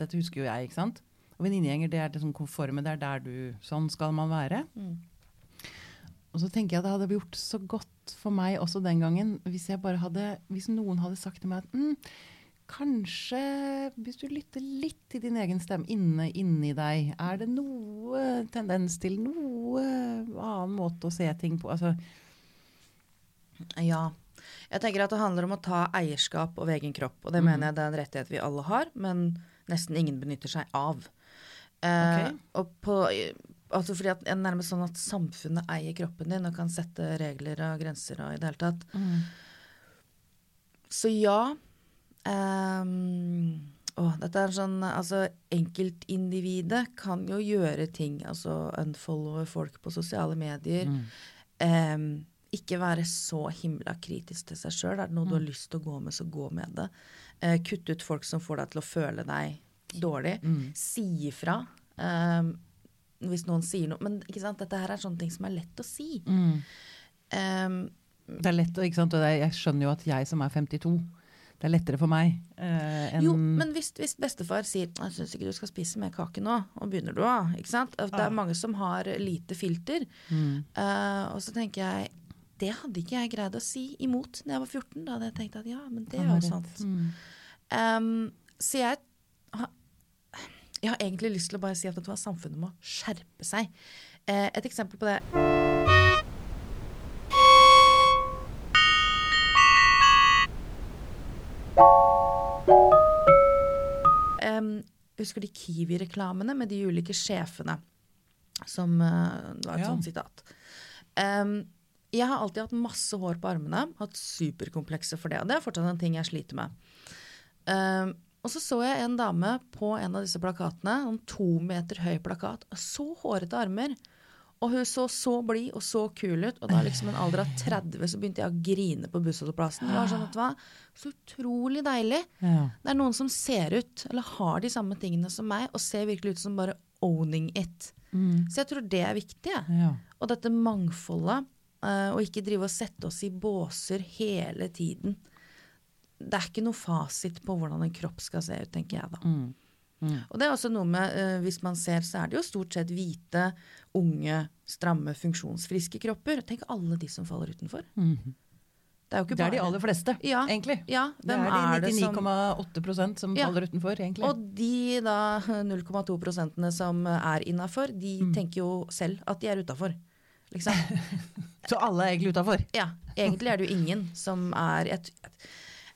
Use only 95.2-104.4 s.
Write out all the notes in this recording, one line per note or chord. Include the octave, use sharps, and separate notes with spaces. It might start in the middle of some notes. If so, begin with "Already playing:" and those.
D3 F4 E5
F#2 F#4 D#5
C5 C#6
D#6 F#6 A#6 C#7 F7 G7
A#6 G7
C#6 D6 B6 E7 F7
C#6 A#6 B6
C#6 G#6 E7 F#7
C#5 F5 G5 A5 C#6
F#4 D5 D#5 F#5 G#5
D#5 D#6
C#5 E6 C#7
D#6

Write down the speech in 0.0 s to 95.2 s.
Dette husker jo jeg. ikke sant? Og Venninnegjenger det er det sånn konforme. Det er der du Sånn skal man være. Og så tenker jeg det hadde gjort så godt for meg også den gangen hvis jeg bare hadde, hvis noen hadde sagt til meg at mm, kanskje hvis du lytter litt til din egen stemme inne inni deg, er det noe tendens til noe annen måte å se ting på? Altså, Ja. Jeg tenker at det handler om å ta eierskap over egen kropp. Og det mener jeg det er en rettighet vi alle har, men nesten ingen benytter seg av. Okay. Ok. og på, altså fordi at er nærmest sånn at samfunnet eier kroppen din og kan sette regler og grenser og i det hele tatt. Så ja. um, å, dette er sånn Altså, enkeltindividet kan jo gjøre ting. Altså unfollowe folk på sosiale medier. Ehm, ikke være så himla kritisk til seg sjøl. Er det noe du har lyst til å gå med, så gå med det. Eh, kutt ut folk som får deg til å føle deg dårlig. Si ifra. ehm, hvis noen sier noe. Men ikke sant, dette her er sånne ting som er lett å si. Ehm, Det er lett, ikke sant? Og er, jeg skjønner jo at jeg som er 52, det er lettere for meg uh, enn Jo, men hvis, hvis bestefar sier 'jeg syns ikke du skal spise mer kake nå', og begynner du da? Ikke sant? Det er mange som har lite filter. Mm. Uh, og så tenker jeg det hadde ikke jeg greid å si imot når jeg var 14. Da hadde jeg tenkt at ja, men det er jo sant. Mm. Um, så jeg jeg har egentlig lyst til å bare si at samfunnet må skjerpe seg. Eh, et eksempel på det.